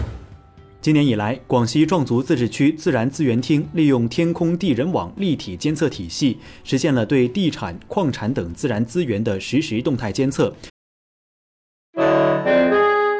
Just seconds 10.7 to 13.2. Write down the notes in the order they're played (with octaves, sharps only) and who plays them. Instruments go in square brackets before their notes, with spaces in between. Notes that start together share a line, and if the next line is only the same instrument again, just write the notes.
[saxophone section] D3 F#3 E4 D#5
F2 G#3 C4 D5
G#4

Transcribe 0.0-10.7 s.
今年以来，广西壮族自治区自然资源厅利用天空地人网立体监测体系，实现了对地产、矿产等自然资源的实时动态监测，